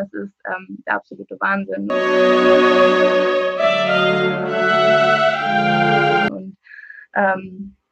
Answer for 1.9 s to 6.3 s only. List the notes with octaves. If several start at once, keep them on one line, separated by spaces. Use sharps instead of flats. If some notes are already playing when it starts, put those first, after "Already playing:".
Already playing: F#3 B3 D4 C#5 D#5
D3 F#3 A3 D5 E5
D#5 F5
E5 F#5
D3 F3 G#3 F5 G5